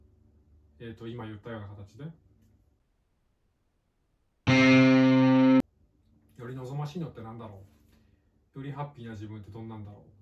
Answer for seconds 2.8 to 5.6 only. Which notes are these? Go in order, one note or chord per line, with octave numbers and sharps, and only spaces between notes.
C3 C4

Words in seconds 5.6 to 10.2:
より望ましいのって何だろう？よりハッピーな自分ってどんなんだろう？